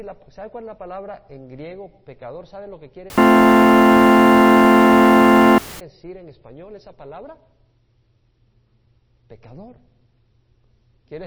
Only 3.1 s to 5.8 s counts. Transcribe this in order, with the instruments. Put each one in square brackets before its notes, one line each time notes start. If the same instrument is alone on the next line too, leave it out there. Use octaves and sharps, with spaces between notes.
[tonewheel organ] A3 C4 F4